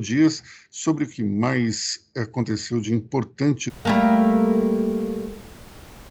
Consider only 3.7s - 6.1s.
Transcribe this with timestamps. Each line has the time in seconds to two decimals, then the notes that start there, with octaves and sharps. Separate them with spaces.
3.85 G3 A3 A#3